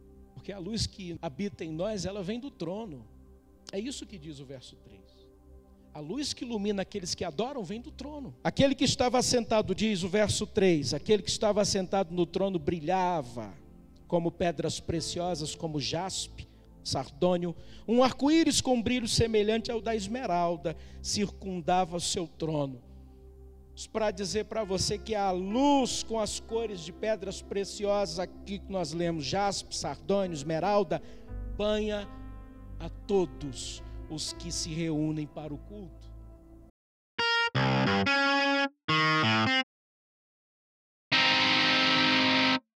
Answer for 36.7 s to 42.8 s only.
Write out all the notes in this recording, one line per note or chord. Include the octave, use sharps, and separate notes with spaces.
A#4
C2
G2
C#4
D#3
A2
C4
C4 D#4